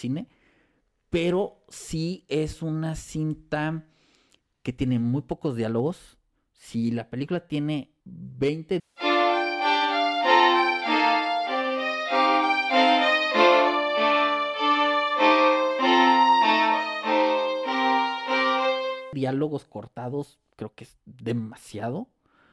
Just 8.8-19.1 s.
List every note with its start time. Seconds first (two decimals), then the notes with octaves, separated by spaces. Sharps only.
8.99 D4 F4 A4 F5
9.30 G5
9.61 D4 G4 G5
9.93 F5
10.23 C4 F4 A4 A#5
10.55 G5
10.86 A#3 D#4 A4 F5
11.47 C4 G4 D5
11.78 D#5
12.09 C4 D#4 G4 F5
12.40 G5
12.71 C4 D#4 A4 F5
13.02 D#5
13.33 A3 D4 F4 A4 C5
13.64 D5
13.95 A3 D4 A4
14.56 D4 A4 D5
15.18 A3 D#4 G4 C5
15.80 C4 F4 A4 A#5
16.42 A3 D#4 A4
16.73 D#5
17.04 A3 D#4 G4 C5
17.65 C4 G4 A#4
18.28 C4 G4 A#4
18.59 C5